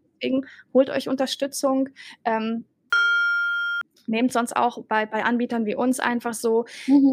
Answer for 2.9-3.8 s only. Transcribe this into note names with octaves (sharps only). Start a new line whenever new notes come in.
F6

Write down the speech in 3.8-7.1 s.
nehmt sonst auch bei, bei Anbietern wie uns einfach so mhm.